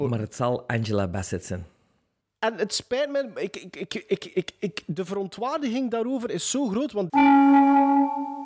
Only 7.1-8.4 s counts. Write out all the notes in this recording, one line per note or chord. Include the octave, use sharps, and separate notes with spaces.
C#4 G#5 A5 D7